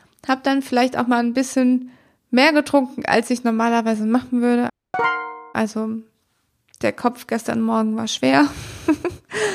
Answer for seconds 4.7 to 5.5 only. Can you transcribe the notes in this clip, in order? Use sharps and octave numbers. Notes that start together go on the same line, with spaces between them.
A#4 F#5 C6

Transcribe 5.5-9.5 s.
Also der Kopf gestern Morgen war schwer.